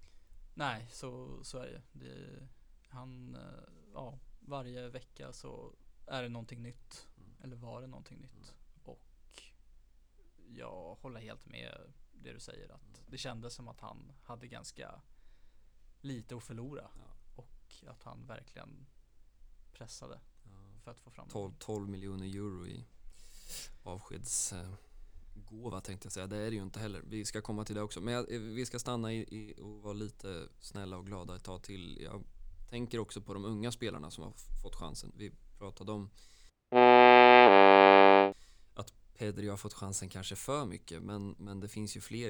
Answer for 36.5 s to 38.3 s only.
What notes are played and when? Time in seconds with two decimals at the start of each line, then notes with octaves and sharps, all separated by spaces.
36.74 B2
37.48 G2